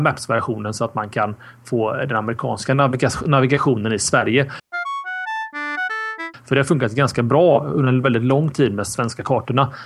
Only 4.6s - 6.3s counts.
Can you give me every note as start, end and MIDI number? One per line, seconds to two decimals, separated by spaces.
4.73 4.81 77
4.85 5.00 85
5.05 5.22 78
5.26 5.44 81
5.54 5.73 62
5.77 5.87 78
5.89 6.12 69
6.19 6.27 64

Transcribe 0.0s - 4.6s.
Maps-versionen så att man kan få den amerikanska navigationen i Sverige.